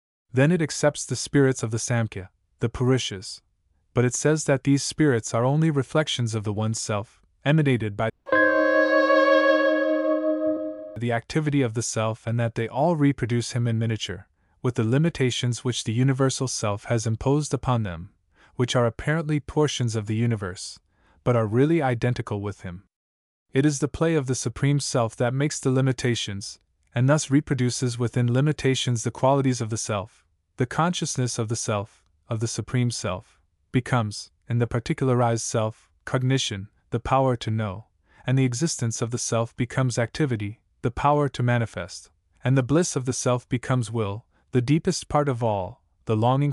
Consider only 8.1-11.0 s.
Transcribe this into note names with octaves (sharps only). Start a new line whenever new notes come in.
D#4 C5 C#5 D#5 G#6